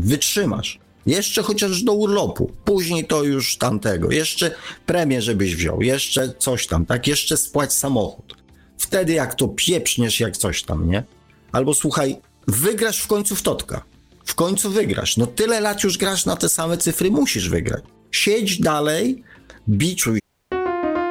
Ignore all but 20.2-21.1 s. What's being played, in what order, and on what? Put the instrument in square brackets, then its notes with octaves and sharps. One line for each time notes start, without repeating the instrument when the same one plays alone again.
[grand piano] F#4
F4
D#4
F4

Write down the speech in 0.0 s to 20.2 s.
wytrzymasz. Jeszcze chociaż do urlopu, później to już tamtego, jeszcze premię żebyś wziął, jeszcze coś tam, tak, jeszcze spłać samochód. Wtedy, jak to pieprzniesz, jak coś tam, nie? Albo słuchaj, wygrasz w końcu w totka. W końcu wygrasz. No tyle lat już grasz na te same cyfry, musisz wygrać. Siedź dalej, biczuj